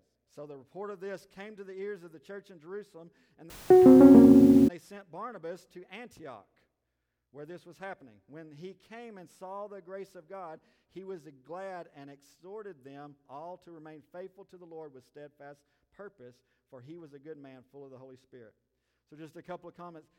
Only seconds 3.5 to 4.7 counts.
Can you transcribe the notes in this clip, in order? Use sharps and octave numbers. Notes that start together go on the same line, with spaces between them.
F#4
C4
C#4
A#3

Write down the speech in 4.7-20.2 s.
they sent Barnabas to Antioch. Where this was happening. When he came and saw the grace of God, he was glad and exhorted them all to remain faithful to the Lord with steadfast purpose, for he was a good man, full of the Holy Spirit. So, just a couple of comments.